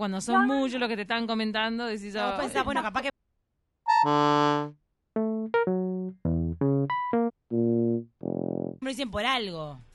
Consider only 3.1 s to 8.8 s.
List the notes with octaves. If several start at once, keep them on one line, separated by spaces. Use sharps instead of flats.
A5 A#5
D3
A3
A#4
F#3
E2
C#3
B5
A#3
A#2
F1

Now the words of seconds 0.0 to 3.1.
Cuando son muchos los que te están comentando, decís, Vos ah, pensás, bueno, capaz que